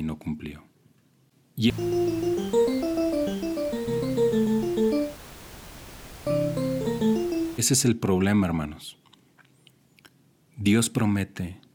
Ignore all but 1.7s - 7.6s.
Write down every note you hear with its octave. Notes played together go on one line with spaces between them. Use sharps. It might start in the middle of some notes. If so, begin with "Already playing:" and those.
Already playing: A2 E3
F4
F4
E4
F4
G3 G4
A#3 A#4
C4 C5
E4 E5
E4 E5
D4 D5
G3 G4
E4
D4 D5
A#3 A#4
C3 E3 A#3 A#4
C4 C5
A#3 A#4
A3 A4
A3 A4
F4
A3 A4
D4 D5
C3 E3 D4 D5
C4 C5
A4
A#3 A#4
A3 A4
F4
E4